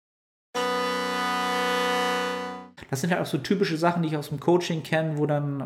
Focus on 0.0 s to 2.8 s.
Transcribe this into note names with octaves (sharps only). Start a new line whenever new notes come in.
F#2 B3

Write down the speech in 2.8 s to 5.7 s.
Das sind halt auch so typische Sachen, die ich aus dem Coaching kenne, wo dann